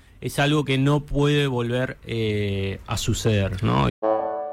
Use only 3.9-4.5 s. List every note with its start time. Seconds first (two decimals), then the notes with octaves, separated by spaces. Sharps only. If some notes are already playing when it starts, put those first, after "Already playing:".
4.03 A2 F#5
4.11 E5
4.19 D5 F#5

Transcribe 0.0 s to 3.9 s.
es algo que no puede volver a suceder, ¿no?